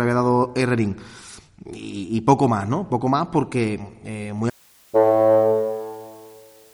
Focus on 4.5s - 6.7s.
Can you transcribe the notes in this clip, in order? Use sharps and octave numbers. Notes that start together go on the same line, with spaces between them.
A2